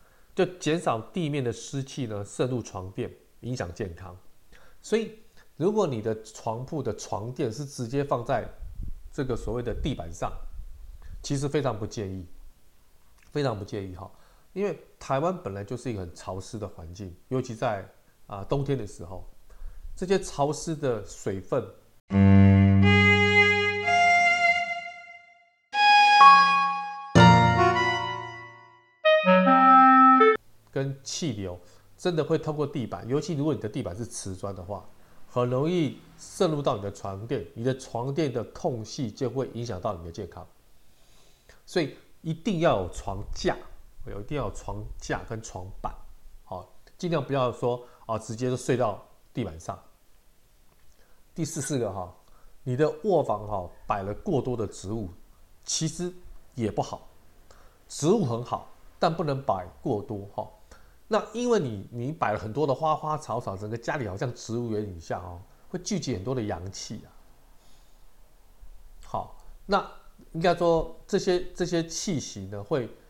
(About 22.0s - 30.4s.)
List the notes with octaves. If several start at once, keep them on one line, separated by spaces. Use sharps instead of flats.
G2
G#4
F5
G#5
C#6
F2 A#2 D5 F5 A#5
F4 F#4
B5
D#5
F#3
C4
A4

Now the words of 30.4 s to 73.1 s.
跟气流真的会透过地板，尤其如果你的地板是瓷砖的话，很容易渗入到你的床垫，你的床垫的空隙就会影响到你的健康，所以一定要有床架。有一定要床架跟床板，好，尽量不要说啊，直接就睡到地板上。第四四个哈，你的卧房哈摆了过多的植物，其实也不好。植物很好，但不能摆过多哈。那因为你你摆了很多的花花草草，整个家里好像植物园一样哦，会聚集很多的阳气啊。好，那应该说这些这些气息呢会。